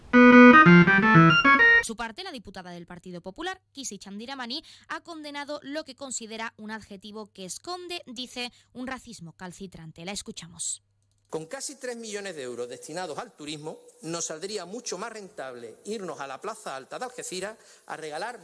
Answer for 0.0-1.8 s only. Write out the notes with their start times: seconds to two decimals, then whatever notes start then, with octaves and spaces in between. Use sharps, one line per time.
0.13 B3
0.32 B3
0.53 D#4
0.66 F3
0.87 G3
1.03 A3
1.15 E3
1.30 F6
1.45 C#4
1.59 A#4